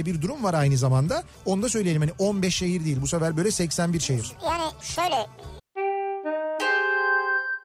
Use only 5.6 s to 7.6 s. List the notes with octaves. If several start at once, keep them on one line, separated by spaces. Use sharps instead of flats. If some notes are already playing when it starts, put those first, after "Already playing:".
G4
D#4
G4 G#4 C5 G6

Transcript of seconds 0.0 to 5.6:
bir durum var aynı zamanda. Onu da söyleyelim hani 15 şehir değil bu sefer böyle 81 şehir. Yani şöyle